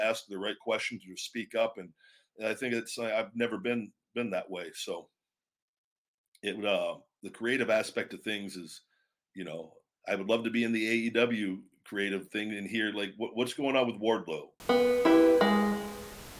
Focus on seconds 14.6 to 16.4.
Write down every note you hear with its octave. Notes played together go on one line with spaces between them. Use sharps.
B3
E4 G4 B4
G#3